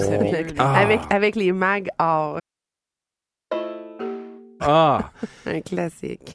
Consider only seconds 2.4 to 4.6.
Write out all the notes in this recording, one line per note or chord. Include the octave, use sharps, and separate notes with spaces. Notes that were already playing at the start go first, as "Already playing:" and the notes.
A3 E4 F4 C5 D#5
A#3 G4 A4